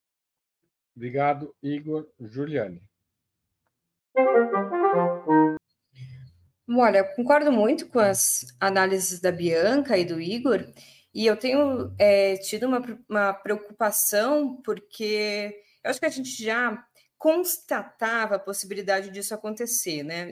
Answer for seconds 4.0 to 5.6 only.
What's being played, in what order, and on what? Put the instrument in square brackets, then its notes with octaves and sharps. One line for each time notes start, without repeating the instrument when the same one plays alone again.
[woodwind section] C4 C5
G4
A#3 A#4
G3 G4
F4
G4
F3 F4
D#3 D#4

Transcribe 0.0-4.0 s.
Obrigado, Igor. Juliane.